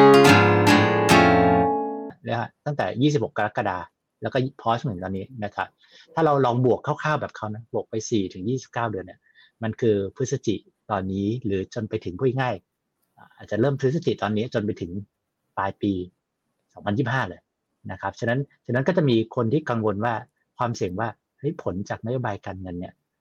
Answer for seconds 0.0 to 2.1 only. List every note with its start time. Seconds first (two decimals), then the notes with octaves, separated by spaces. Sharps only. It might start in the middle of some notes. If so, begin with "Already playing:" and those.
Already playing: C#3 G#3 C#4 G#4 C#5
0.14 F4
0.24 G#2 F3 B3 D4
0.67 A2 G#3 D4
1.09 F2 F3 A3 C#4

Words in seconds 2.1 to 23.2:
นะฮะตั้งแต่ 26 กรกฎา แล้วก็พอสเหมือนตอนนี้นะครับ ถ้าเราลองบวกคร่าวๆแบบเขานะบวกไป 4 ถึง 29 เดือนเนี่ย มันคือพฤศจิตอนนี้หรือจนไปถึงพูดง่ายอาจจะเริ่มพฤศจิตอนนี้จนไปถึงปลายปี 2025 เลย นะครับฉะนั้นฉะนั้นก็จะมีคนที่กังวลว่าความเสี่ยงว่าเฮ้ยผลจากนโยบายการเงินเนี่ย